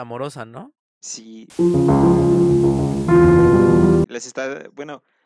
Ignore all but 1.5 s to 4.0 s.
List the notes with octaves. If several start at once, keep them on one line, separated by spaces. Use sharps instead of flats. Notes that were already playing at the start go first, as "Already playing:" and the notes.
F3
C#3
C#2
F3
C#2
F3
C#2
C#2
C#2
C#2
E2 F4
F#1
B2
G3
E2
G3